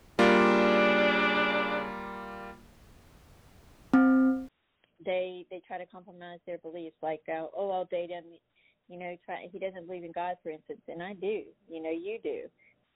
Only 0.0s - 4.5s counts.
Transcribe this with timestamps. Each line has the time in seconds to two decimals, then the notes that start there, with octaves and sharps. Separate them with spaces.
0.19 C#3 G3 A#3 D4 F4
3.94 C4